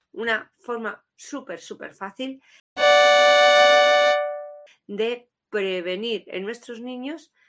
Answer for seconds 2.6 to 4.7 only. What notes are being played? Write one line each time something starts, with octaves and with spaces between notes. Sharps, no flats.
D5 F#5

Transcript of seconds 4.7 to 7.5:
de prevenir en nuestros niños